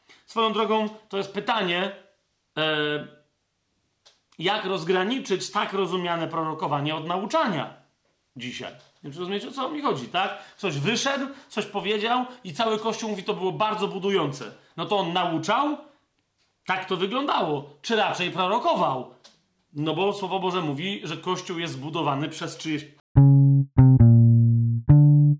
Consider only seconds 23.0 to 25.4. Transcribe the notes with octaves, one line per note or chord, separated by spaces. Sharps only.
C#3
C3
A#2
D3